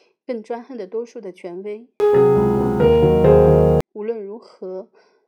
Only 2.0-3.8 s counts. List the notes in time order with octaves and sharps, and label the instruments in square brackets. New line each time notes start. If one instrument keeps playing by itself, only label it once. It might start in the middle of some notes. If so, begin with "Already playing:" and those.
Already playing: [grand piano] G#4
C3 F#3 G#4
C#2
C3 F#3
D#2 A#4
D#3 F#3
D#2 G#4 C5
D#3 F#3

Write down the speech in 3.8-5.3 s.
无论如何，